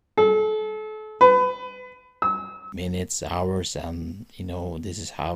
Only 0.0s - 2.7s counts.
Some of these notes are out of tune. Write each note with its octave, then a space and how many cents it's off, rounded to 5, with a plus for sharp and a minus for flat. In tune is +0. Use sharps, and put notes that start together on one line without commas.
A4 -35
B4 +25
E6 -35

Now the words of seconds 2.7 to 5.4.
minutes, hours, and you know, this is how